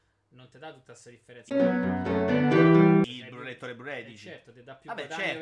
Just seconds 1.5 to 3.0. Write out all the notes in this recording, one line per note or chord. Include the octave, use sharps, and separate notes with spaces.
C#4
F#3 B3
F#2
F#2 A3 C#4
D3 B3 D4
E3 G4 B4
G3